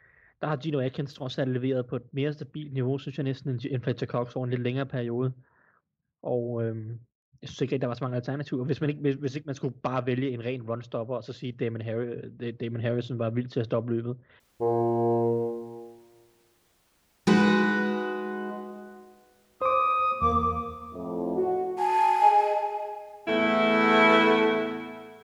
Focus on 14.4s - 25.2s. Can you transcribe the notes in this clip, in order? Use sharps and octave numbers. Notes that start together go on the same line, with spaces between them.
A#2
G#3 D#4 F#4 B4
C5 D6 D#6
E2 A#3 D6
F2 A2
F#4
G#5 A5
G#4 D#5
E2 A2 A3 B3 E4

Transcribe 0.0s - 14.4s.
der har Gino Atkins trods alt leveret på et mere stabilt niveau, synes jeg næsten, end, Fletcher Cox over en lidt længere periode. Og øh, jeg synes ikke rigtig, der var så mange alternativer. Hvis, man ikke, hvis, hvis ikke man skulle bare vælge en ren runstopper, og så sige, at Damon, Harry, Damon Harrison var vild til at stoppe løbet.